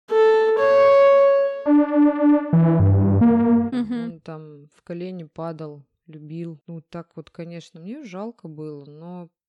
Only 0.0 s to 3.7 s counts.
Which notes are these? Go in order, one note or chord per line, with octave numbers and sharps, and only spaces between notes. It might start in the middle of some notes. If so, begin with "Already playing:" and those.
A4
C#5
D4
E3
G2
A#3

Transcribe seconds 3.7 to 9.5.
Мгм. Он там в колени падал, любил. Ну, так вот, конечно, мне жалко было, но